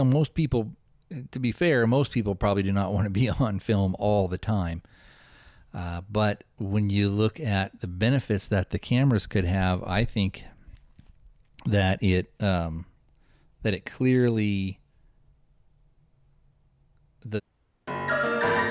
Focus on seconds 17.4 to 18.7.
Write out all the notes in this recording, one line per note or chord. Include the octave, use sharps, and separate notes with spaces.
F#1
D5 D#5 E6 F6 G#6 A#6
A#3 D4
G#1 F2 A3 A#4 G6 A6
B5 A6 A#6